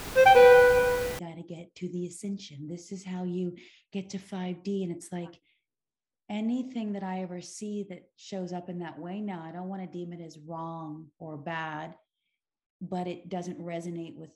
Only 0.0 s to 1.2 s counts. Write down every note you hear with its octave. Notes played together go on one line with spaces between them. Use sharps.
C5
G5
B4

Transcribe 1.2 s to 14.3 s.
got to get to the ascension. This is how you get to 5D. And it's like anything that I ever see that shows up in that way now, I don't want to deem it as wrong or bad, but it doesn't resonate with